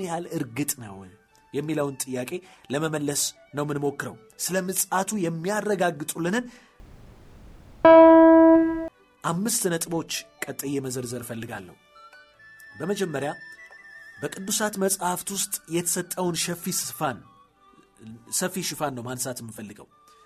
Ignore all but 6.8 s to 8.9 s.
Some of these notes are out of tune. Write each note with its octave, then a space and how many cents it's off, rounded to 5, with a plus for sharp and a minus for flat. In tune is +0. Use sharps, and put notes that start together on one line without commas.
E4 -20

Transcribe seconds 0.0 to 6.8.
ያህል እርግጥ ነው የሚለውን ጥያቄ ለመመለስ ነው የምንሞክረው። ስለ ምጽአቱ የሚያረጋግጡልንን